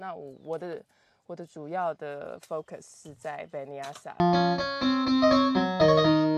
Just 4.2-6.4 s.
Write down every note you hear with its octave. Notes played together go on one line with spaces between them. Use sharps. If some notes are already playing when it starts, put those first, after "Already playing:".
Already playing: F3
C#4
C#4
C4
C4
D#5
C4 C#5
F#3
D#3 D#5
C#5
D#5
D#3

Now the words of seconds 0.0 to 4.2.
那我我的 我的主要的 focus 是在 v a n y a s a。